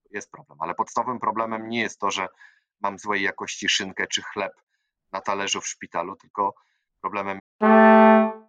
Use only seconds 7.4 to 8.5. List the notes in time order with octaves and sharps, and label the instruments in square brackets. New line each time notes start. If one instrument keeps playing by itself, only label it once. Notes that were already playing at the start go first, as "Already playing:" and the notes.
[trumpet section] A3 G4 A5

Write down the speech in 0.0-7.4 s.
jest problem, ale podstawowym problemem nie jest to, że mam złej jakości szynkę czy chleb na talerzu w szpitalu, tylko problemem